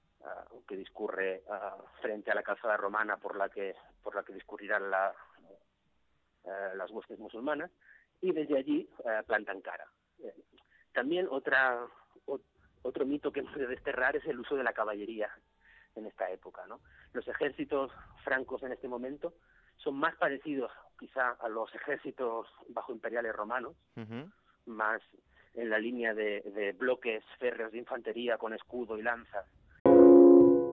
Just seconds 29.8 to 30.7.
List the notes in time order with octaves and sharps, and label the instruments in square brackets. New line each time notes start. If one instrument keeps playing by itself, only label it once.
[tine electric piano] C#4 F4 F#4 G#4 B4 C5